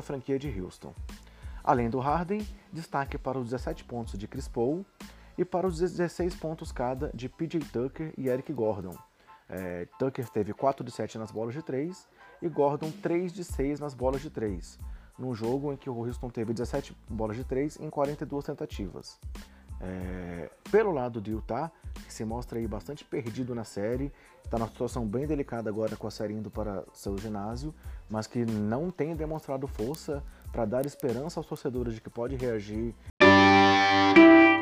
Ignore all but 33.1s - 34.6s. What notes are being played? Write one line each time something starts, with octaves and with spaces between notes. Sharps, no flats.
G2 D4 G4 D5
E4 G4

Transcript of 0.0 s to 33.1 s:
franquia de Houston. Além do Harden, destaque para os 17 pontos de Chris Paul e para os 16 pontos cada de PJ Tucker e Eric Gordon, é, Tucker teve 4 de 7 nas bolas de 3 e Gordon 3 de 6 nas bolas de 3, num jogo em que o Houston teve 17 bolas de 3 em 42 tentativas. É, pelo lado de Utah, que se mostra aí bastante perdido na série, está numa situação bem delicada agora com a série indo para seu ginásio, mas que não tem demonstrado força para dar esperança aos torcedores de que pode reagir